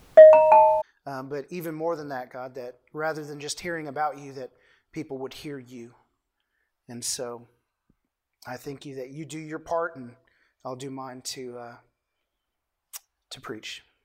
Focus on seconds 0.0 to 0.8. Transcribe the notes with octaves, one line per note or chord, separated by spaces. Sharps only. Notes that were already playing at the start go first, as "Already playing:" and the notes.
D#5
A#5
A5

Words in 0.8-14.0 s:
Um, but even more than that, God, that rather than just hearing about you, that people would hear you. And so, I thank you that you do your part and I'll do mine to, uh, to preach.